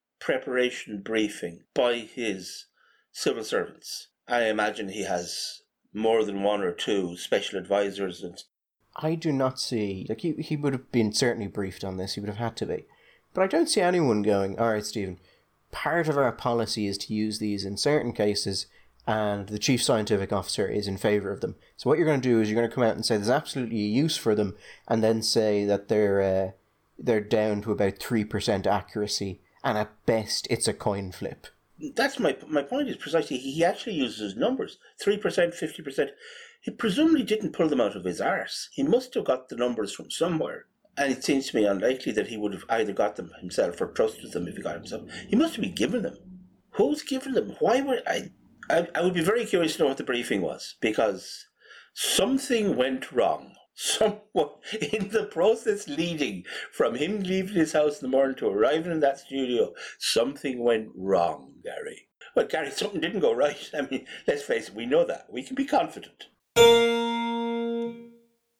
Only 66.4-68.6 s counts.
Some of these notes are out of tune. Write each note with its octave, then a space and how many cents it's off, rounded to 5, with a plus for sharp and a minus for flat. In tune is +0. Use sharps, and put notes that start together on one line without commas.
A#3 +0 F5 +0